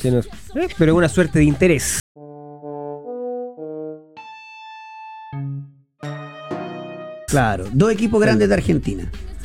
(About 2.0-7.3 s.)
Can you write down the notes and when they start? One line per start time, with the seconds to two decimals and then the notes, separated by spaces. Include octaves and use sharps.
2.17 D3
2.63 D3
3.06 B3
3.58 D#3
4.17 A5
5.33 C#3
6.03 D3 D#5 A#6
6.51 B2 D#3 F#3 F4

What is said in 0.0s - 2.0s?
Que nos- eh, pero una suerte de interés.